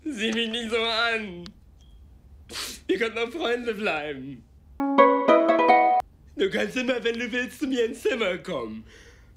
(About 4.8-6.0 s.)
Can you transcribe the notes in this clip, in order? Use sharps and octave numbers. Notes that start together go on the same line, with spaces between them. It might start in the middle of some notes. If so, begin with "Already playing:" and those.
Already playing: C#4
B4 C#5
E4 B4 D#5
C#5 E5
B4
D#5 F#5